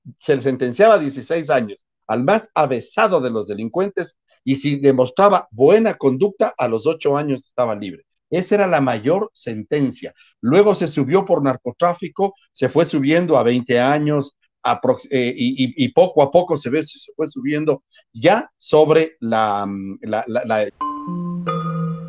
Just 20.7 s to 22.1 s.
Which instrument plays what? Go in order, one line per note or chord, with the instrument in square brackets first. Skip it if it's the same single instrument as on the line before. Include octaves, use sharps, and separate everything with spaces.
[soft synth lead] D4 [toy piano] C6
[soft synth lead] F3
[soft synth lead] E3 [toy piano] A#4 C5 D#6